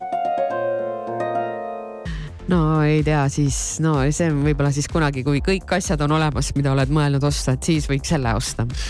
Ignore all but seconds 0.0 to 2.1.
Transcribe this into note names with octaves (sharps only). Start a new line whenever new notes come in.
F#5
F5
D#5
C#5
A#2 C5
A3
A#2
D#5
A3 F5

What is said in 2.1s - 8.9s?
no ei tea, siis no see on võib-olla siis kunagi, kui kõik asjad on olemas, mida oled mõelnud osta, et siis võiks selle osta.